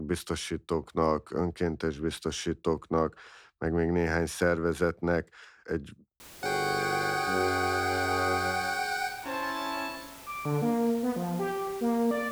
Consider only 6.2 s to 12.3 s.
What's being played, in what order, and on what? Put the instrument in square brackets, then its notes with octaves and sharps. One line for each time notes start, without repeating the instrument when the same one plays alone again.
[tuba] G1 [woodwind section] C#4 F#4 G#4 [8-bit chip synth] F#5 G5
[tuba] F#2
[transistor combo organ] C#4 [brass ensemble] E4 A5 [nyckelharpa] C5
[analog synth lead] D6
D3
A#3
B3
F3
G4
A#3
D5